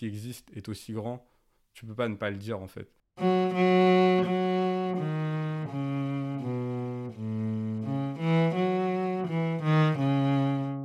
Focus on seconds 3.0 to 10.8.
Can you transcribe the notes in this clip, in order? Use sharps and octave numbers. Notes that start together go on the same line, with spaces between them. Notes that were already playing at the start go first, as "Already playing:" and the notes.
F#3
F#3
F#3
D#3
C#3
B2
A2
C#3
E3
F#3
E3
D#3
C#3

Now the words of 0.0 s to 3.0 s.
qui existe est aussi grand, tu peux pas ne pas le dire, en fait.